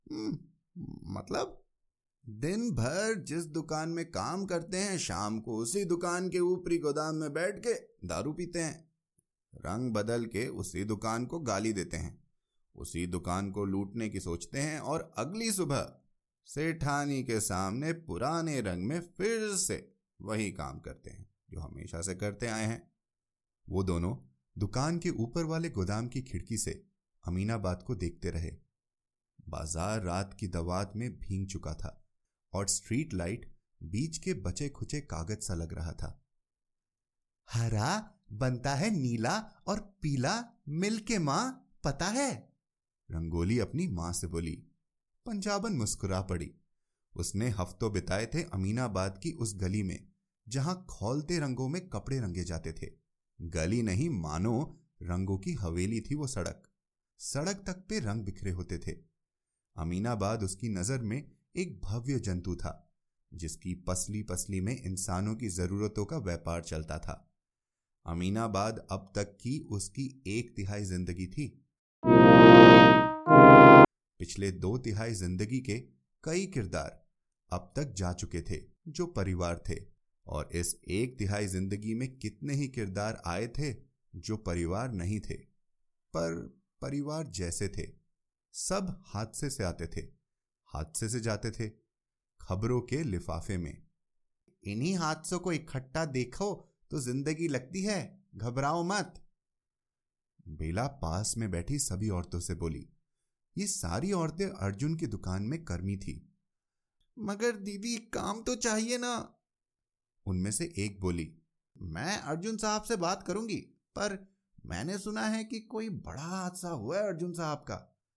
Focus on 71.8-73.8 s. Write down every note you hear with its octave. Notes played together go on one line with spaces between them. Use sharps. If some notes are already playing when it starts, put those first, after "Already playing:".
C2 A#2 F3 D#4
C#2 C3 D#3 F4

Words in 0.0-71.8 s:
हम्म, मतलब? दिन भर जिस दुकान में काम करते हैं, शाम को उसी दुकान के ऊपरी गोदाम में बैठ के दारू पीते हैं। रंग बदल के उसी दुकान को गाली देते हैं। उसी दुकान को लूटने की सोचते हैं और अगली सुबह सेठानी के सामने पुराने रंग में फिर से वही काम करते हैं, जो हमेशा से करते आए हैं। वो दोनों दुकान के ऊपर वाले गोदाम की खिड़की से अमीनाबाद को देखते रहे। बाज़ार रात की दवात में भींग चुका था। और स्ट्रीट लाइट बीच के बचे खुचे कागज़ सा लग रहा था। हरा बनता है नीला और पीला मिलके माँ, पता है? रंगोली अपनी माँ से बोली। पंजाबन मुस्कुरा पड़ी। उसने हफ्तों बिताए थे अमीनाबाद की उस गली में, जहाँ खोलते रंगों में कपड़े रंगे जाते थे। गली नहीं, मानो रंगों की हवेली थी वो सड़क। सड़क तक पे रंग बिखरे होते थे। अमीनाबाद उसकी नज़र में एक भव्य जंतु था, जिसकी पसली पसली में इंसानों की जरूरतों का व्यापार चलता था। अमीनाबाद अब तक की उसकी एक तिहाई ज़िंदगी थी।